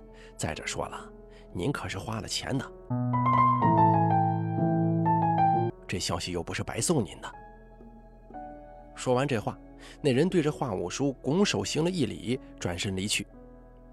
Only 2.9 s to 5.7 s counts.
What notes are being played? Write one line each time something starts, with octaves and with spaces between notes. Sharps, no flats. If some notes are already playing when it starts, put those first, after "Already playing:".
Already playing: B2
B5
C6
B5
C6
A2 E3 A#5
A5
G#5
G5
A2 E3
A5
G#5
G5
A#2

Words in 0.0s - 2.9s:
再者说了，您可是花了钱的，